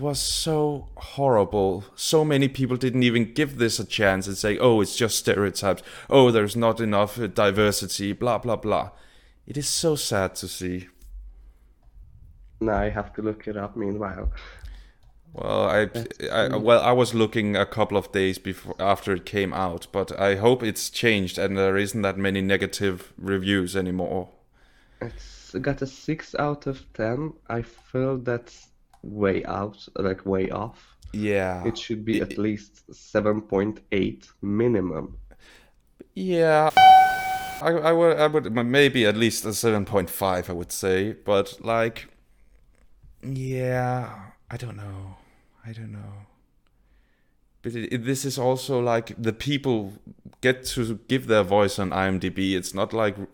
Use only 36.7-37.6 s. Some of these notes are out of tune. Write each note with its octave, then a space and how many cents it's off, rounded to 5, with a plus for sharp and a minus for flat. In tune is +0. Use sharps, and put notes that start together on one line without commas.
F#5 +35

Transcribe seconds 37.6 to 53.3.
I, I would, I would maybe at least a seven point five. I would say, but like, yeah, I don't know, I don't know. But it, it, this is also like the people get to give their voice on IMDb. It's not like